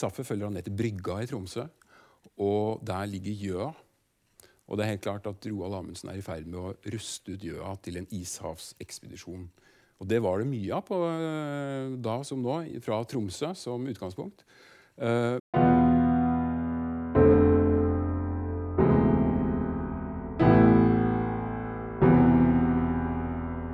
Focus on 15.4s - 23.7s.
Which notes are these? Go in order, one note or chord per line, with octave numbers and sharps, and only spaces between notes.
E2 B2 B3 F4
F1 F2 D3 A3 C4
E1 D2 C3 E3 G#3
A1 A2 E3 B3 E4
E1 E2 C3 E3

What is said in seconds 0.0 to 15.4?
Saffe følger han ned til brygga i Tromsø, og der ligger Gjøa. Og det er helt klart at Roald Amundsen er i ferd med å ruste ut Gjøa til en ishavsekspedisjon. Og det var det mye av på, eh, da som nå, fra Tromsø som utgangspunkt. Eh,